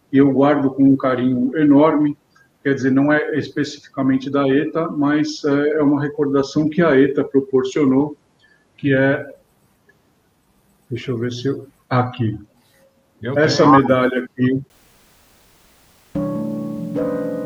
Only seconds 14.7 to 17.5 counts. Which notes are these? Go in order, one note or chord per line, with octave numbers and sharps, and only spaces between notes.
C3 E3 G3 D4 C#5
A3
F3
C#4 D4 B4 C5 D5 D#5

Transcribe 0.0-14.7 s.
e eu guardo com um carinho enorme. Quer dizer, não é especificamente da ETA, mas é, é uma recordação que a ETA proporcionou, que é. Deixa eu ver se eu. Aqui. Eu Essa tenho... medalha aqui.